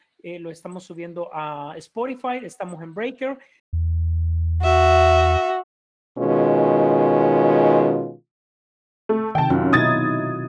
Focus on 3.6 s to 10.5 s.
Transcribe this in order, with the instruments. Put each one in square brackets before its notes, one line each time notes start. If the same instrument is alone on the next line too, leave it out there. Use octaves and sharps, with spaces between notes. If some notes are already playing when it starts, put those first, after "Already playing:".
[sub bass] E2
[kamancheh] F#4 [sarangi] E5
[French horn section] B2 D#3 G#3 C#4 F4
[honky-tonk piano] A3
[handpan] C3 D#3 [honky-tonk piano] G5 A5
[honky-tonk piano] F#2 [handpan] F#3 F4
[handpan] B2 D#4 E4 [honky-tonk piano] D#6 G#6 A6